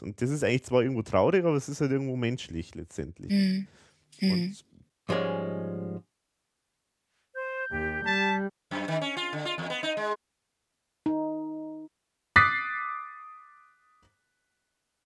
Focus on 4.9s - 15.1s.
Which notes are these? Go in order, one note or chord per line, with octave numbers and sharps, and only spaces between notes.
G#2 F3 G3 G#3 C#4
C5 G6
D#2 G4
G3 A5 B6
F#2
D#3
C#4
F4
D3
F4
E2
B3
D#4
G#3
D#4
D6 D#6 F#6 A6 B6 C7